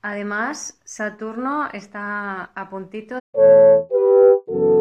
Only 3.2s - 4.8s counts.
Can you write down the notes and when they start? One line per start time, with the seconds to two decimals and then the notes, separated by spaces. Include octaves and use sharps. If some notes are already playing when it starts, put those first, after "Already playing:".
3.35 E2 B2 A3 A4 C#5
3.91 G4 B4
4.48 F#2 C#3 E3 B3 F#4 A4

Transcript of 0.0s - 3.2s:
Además, Saturno está a puntito